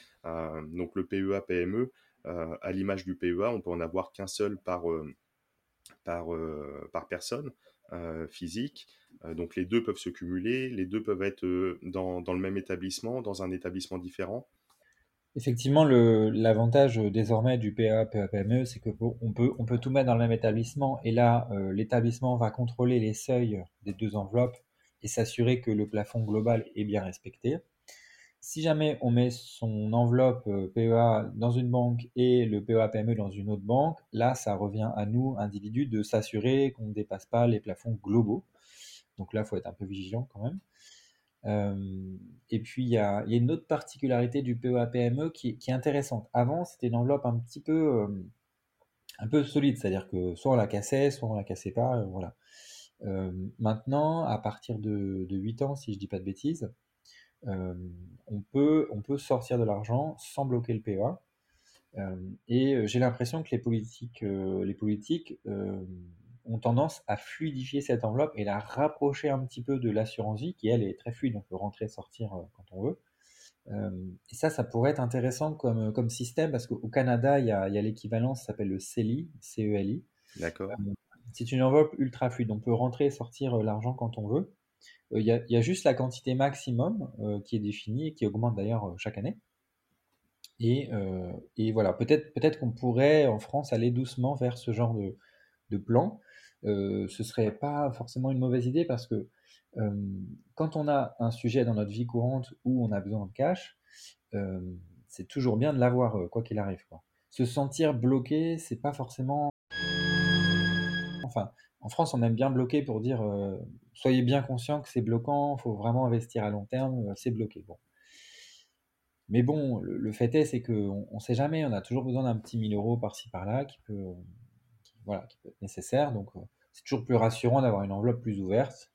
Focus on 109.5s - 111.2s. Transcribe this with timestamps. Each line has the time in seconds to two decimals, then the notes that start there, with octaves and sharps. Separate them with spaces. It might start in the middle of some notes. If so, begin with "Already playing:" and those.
109.73 G1 D3 F3 G#6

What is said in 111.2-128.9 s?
Enfin, en France, on aime bien bloquer pour dire euh, soyez bien conscient que c'est bloquant, il faut vraiment investir à long terme, euh, c'est bloqué. Bon. Mais bon, le, fait est, c'est qu'on ne sait jamais, on a toujours besoin d'un petit 1000 euros par-ci par-là qui peut, voilà, qui peut être nécessaire. Donc, euh, c'est toujours plus rassurant d'avoir une enveloppe plus ouverte.